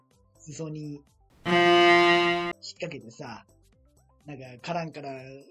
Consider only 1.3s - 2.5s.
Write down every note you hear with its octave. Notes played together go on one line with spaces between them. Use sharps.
F3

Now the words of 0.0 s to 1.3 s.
裾に引っ